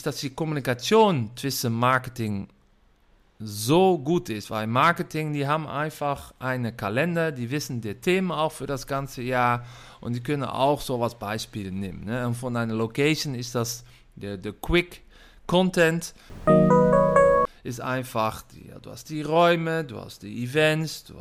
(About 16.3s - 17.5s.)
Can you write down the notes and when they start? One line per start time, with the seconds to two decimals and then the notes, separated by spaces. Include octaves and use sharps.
16.47 D#3 F#3 A#3 D#5
16.70 B4
16.93 C#5
17.16 C#5